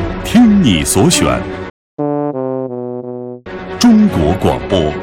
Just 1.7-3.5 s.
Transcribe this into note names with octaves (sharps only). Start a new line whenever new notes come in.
D3
C3
B2
B2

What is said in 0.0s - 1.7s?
听你所选，